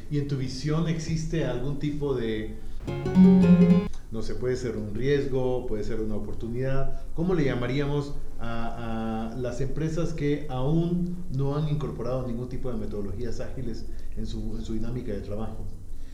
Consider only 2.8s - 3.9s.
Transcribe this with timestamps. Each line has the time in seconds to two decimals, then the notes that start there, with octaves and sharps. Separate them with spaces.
2.87 C#3 F4
3.05 F#4
3.15 F#3
3.24 G4
3.42 F3 G#4
3.61 G#4
3.70 G#3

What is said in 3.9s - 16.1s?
no sé, puede ser un riesgo, puede ser una oportunidad? ¿Cómo le llamaríamos a, las empresas que aún no han incorporado ningún tipo de metodologías ágiles en su, en su dinámica de trabajo?